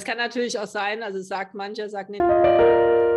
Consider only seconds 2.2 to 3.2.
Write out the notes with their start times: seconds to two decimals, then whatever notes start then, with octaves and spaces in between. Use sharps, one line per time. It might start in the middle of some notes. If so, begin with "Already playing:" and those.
Already playing: F4
2.29 D#5
2.44 D5
2.59 A#4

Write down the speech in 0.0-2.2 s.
kann natürlich auch sein, also sagt mancher, sagt, nee,